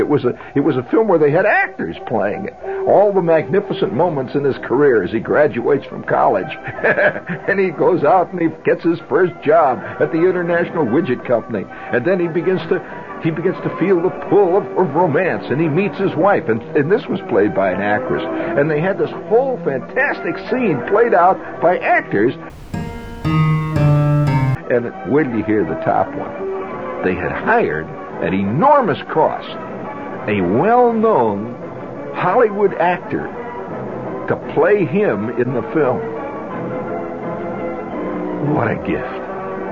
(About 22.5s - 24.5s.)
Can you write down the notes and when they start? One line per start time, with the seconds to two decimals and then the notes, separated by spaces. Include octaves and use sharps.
22.74 A#3
23.25 D#3
23.76 D3
24.27 C3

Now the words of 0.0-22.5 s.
It was a it was a film where they had actors playing it. All the magnificent moments in his career as he graduates from college, and he goes out and he gets his first job at the International Widget Company, and then he begins to he begins to feel the pull of, of, romance, and he meets his wife, and, and this was played by an actress. And they had this whole fantastic scene played out by actors,